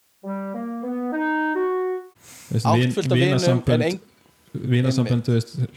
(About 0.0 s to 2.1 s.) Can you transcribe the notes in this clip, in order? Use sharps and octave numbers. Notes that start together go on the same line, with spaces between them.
G3
A#3
B3
D#4
F#4